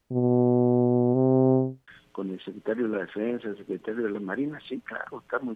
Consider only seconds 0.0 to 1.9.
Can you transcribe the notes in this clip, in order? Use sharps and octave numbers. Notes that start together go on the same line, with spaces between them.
B2
C3